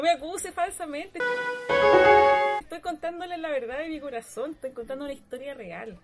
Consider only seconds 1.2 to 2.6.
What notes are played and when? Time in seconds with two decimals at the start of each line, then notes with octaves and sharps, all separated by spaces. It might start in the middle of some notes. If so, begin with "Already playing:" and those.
Already playing: B4
1.69 B4 C#5
1.82 G#4
1.93 F#4
2.05 G#4